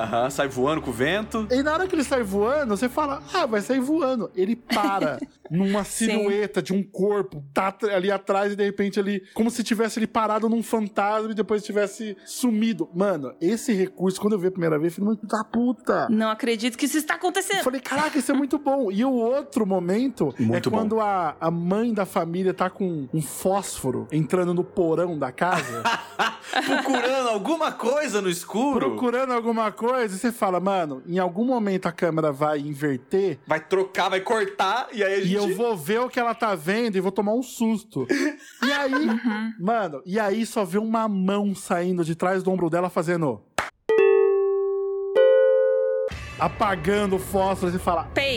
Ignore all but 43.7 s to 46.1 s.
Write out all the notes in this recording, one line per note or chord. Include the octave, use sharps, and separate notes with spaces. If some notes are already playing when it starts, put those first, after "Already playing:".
A4
G4
A4 C5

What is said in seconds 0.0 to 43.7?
Aham, sai voando com o vento. E na hora que ele sai voando, você fala, ah, vai sair voando. Ele para numa silhueta de um corpo, tá ali atrás e de repente ele, como se tivesse ele parado num fantasma e depois tivesse sumido. Mano, esse recurso, quando eu vi a primeira vez, eu falei, mano, da puta. Não acredito que isso está Eu acontecendo. falei, caraca, isso é muito bom. E o outro momento Muito é quando a, a mãe da família tá com um fósforo entrando no porão da casa, Procurando alguma coisa no escuro. procurando alguma coisa, e você fala, mano, em algum momento a câmera vai inverter Vai trocar, vai cortar, e aí a gente. E eu vou ver o que ela tá vendo e vou tomar um susto. E aí, mano, e aí só vê uma mão saindo de trás do ombro dela fazendo.